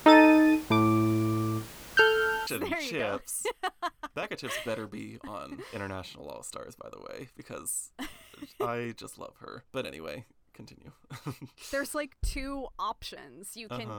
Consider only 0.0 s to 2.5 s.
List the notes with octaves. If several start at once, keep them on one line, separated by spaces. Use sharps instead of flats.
D#4 A4 A6 D#7
A2 D6
A4 F6 G6